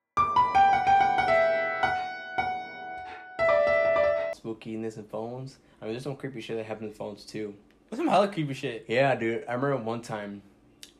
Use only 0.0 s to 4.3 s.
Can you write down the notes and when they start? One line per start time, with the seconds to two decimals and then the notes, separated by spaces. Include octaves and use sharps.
0.17 D6
0.36 B5
0.55 G5
0.73 F#5
0.87 G5
1.00 F#5
1.18 F#5
1.28 E5
1.83 F#5
2.38 F#5
3.39 E5
3.49 D5
3.67 E5
3.85 E5
3.96 D5
4.03 E5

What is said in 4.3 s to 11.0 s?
spookiness and phones. I mean, there's some creepy shit that happens in phones too. Some hella creepy shit? Yeah, dude. I remember one time,